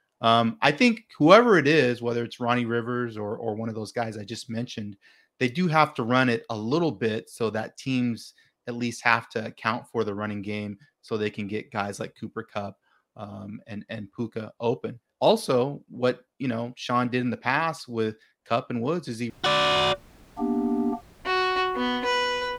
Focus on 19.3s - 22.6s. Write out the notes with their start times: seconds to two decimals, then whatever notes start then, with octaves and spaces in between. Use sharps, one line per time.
19.44 F#4 D5
20.38 A#3 B3 D4 G4
21.26 F#4
21.75 B3
22.05 B4